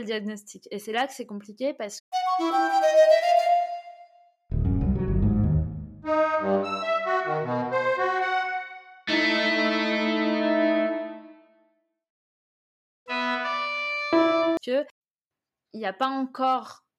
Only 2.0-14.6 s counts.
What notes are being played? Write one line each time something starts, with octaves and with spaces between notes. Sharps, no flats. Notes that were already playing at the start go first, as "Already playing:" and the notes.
F#5
C#6
E4
G5
G5
D#5
D#5
E5
F5
F5
D1
F#2
C2
F#3
G1
G#2
D#2
D#4
G2
E6
E5
F#4
D#3
B2
C5
F#4
F#5
A3 D#4 E4
B3 B4 E5
D5
E4